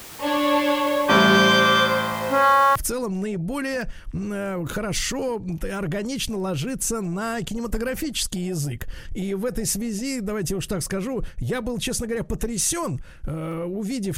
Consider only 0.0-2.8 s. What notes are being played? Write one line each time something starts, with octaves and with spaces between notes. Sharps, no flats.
D4 C#5
A1 G3 C5 D6 G6
C#4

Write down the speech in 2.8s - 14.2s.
в целом наиболее э, хорошо, органично ложится на кинематографический язык. И в этой связи, давайте уж так скажу, я был, честно говоря, потрясен, увидев